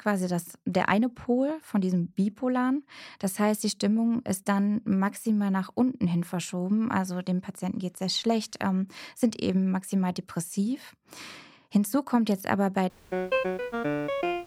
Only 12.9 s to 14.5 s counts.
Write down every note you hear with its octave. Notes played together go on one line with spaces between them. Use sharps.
F#3
C5
F#3
B4
A#3
D3
C#5
F4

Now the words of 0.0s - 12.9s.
quasi das, der eine Pol von diesem Bipolaren. Das heißt, die Stimmung ist dann maximal nach unten hin verschoben. Also dem Patienten geht es sehr schlecht, ähm, sind eben maximal depressiv. Hinzu kommt jetzt aber bei